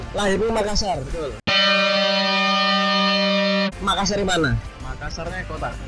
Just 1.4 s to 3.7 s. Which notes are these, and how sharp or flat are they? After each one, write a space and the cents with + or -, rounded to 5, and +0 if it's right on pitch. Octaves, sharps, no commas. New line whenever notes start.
G3 -25 D#5 -45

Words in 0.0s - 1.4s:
Lahirnya Makassar. Betul.